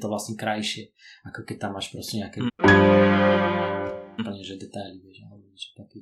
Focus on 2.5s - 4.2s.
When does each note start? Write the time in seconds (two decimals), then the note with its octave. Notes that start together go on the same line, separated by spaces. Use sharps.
2.64 G2 F3 G3 G#6